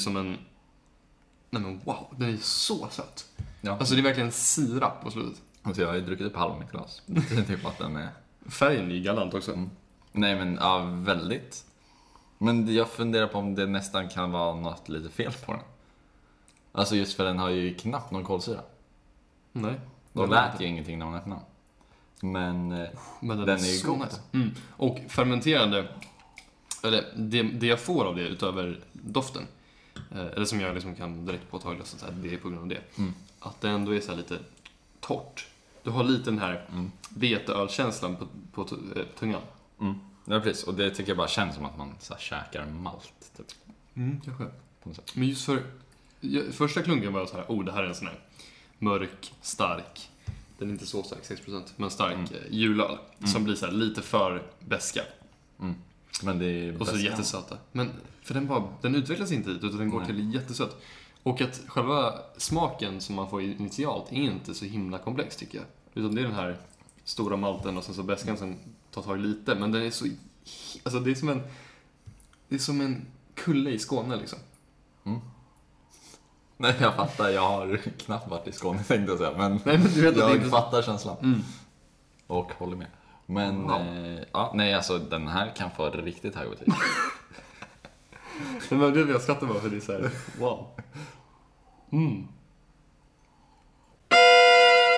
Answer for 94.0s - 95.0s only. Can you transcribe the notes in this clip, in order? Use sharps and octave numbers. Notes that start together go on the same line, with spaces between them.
B4 F5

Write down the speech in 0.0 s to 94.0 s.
som en... Nej men wow, den är så söt. Ja. Alltså det är verkligen sirap på slutet. Alltså, jag har ju druckit upp halva mitt glas. Typ att den är... Färgen är galant också. Nej men ja, väldigt. Men jag funderar på om det nästan kan vara något lite fel på den. Alltså just för den har ju knappt någon kolsyra. Nej. Det lät ju ingenting när man öppnade. Men eh, Men den, Den är, är ju så god. nice. Mm. Och fermenterande, eller det, det jag får av det utöver doften, eh, eller som jag liksom kan direkt påtagligt säga att det är på grund av det, Mm. att det ändå är så lite torrt. Du har lite den här Mm. veteölkänslan på, på eh, tungan. mm. ja, precis. Och det tycker jag bara känns som att man så här, käkar malt. Typ, Mm, kanske. Men just för, första klunken var jag så här, oh det här är en sån här mörk, stark, den är inte så stark, 6% men stark Mm. mm. julöl. Som blir så här lite för beska. Mm. Men det är Och så bäst- jättesöta. Men för den, bara, den utvecklas inte hit utan den går Nej. till jättesött. Och att själva smaken som man får initialt är inte så himla komplex tycker jag. Utan det är den här stora malten och sen så beskan som tar tag lite. Men den är så... Alltså det är som en... Det är som en kulle i Skåne liksom. Nej, jag fattar. Jag har knappt varit i Skåne tänkte jag säga. Men, Nej, men du vet jag inte- fattar känslan. Mm. Och håller med. Men, Wow. eh, ja, nej alltså den här kan få riktigt höga betyg. Men det jag skrattade bara för det är såhär, wow. Mm.